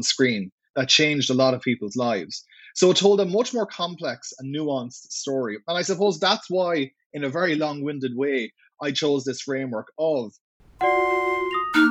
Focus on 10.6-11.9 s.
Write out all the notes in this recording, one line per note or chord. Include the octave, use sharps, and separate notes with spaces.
F4 F#4 D5 F#5 C6
D#6 A#6 F7
A#3 D#4 D6 F6 F#6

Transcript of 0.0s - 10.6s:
screen that changed a lot of people's lives. So it told a much more complex and nuanced story. And I suppose that's why, in a very long winded way, I chose this framework of